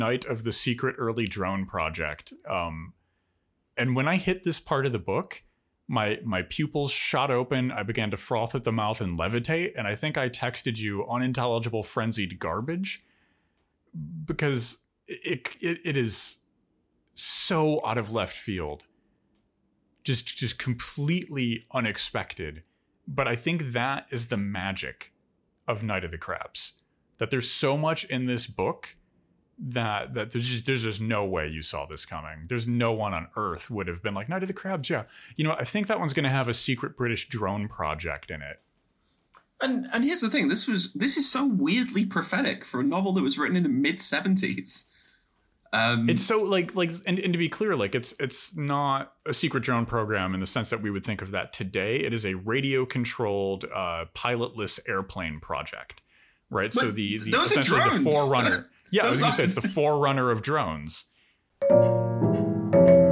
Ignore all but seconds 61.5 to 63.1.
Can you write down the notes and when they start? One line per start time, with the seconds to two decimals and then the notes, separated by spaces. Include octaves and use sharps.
61.62 C#5
61.70 A#2 F#3 A#3 D5
62.21 G#2 E3 G3
62.73 F2 C3 E3 C#5
62.88 C#5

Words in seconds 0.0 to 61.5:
Night of the Secret Early Drone Project. Um, and when I hit this part of the book, my my pupils shot open. I began to froth at the mouth and levitate. And I think I texted you unintelligible, frenzied garbage because it, it, it is so out of left field, just just completely unexpected. But I think that is the magic of Night of the Crabs. That there's so much in this book that that there's just there's just no way you saw this coming. There's no one on earth would have been like Night of the Crabs. Yeah, you know I think that one's going to have a secret British drone project in it. And and here's the thing: this was this is so weirdly prophetic for a novel that was written in the mid seventies. Um, it's so like like and, and to be clear, like it's it's not a secret drone program in the sense that we would think of that today. It is a radio controlled uh, pilotless airplane project, right? so the, the essentially the forerunner. Yeah, I was going to say it's the forerunner of drones.